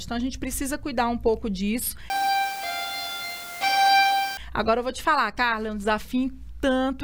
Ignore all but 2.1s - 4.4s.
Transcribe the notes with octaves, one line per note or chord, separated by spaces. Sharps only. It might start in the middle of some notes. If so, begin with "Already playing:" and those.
Already playing: G5
F5
G5